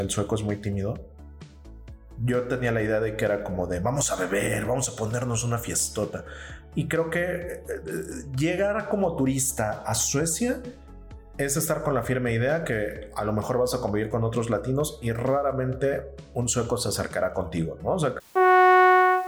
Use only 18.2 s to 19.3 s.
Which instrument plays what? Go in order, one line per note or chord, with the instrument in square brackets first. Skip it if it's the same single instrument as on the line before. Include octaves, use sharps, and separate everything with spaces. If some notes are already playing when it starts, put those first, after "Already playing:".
[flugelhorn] F#4